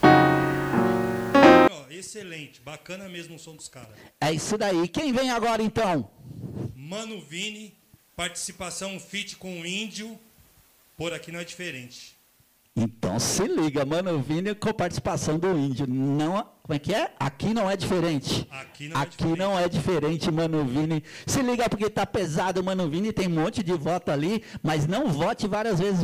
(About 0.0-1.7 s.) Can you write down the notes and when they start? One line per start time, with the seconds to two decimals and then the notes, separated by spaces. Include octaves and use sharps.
0.03 F2 C#3 F#3 D#4 F#4
0.73 A#2 F#3
1.35 C#4
1.42 F#2 F3 C4 D#4